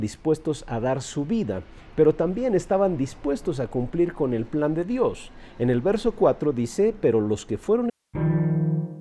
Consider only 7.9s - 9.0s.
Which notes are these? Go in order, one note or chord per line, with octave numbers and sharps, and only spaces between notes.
D#3 F3 G3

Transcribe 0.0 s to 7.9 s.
dispuestos a dar su vida, pero también estaban dispuestos a cumplir con el plan de Dios. En el verso 4 dice, pero los que fueron